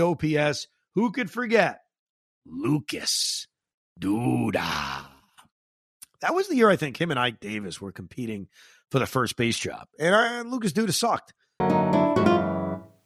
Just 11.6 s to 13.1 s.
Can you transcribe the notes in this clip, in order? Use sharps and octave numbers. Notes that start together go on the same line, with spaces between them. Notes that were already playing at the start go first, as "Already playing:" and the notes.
Already playing: F#2 D3 F#3 A#3
D#4
D4 E4
F#2 C#3 E3 G#3 B3 F#4
F4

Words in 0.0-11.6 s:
OPS. Who could forget? Lucas Duda. That was the year I think him and Ike Davis were competing for the first base job. And uh, Lucas Duda sucked,